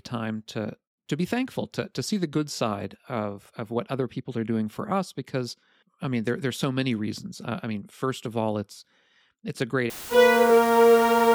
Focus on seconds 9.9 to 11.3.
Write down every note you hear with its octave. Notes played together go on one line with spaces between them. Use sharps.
A#3 B4
A#4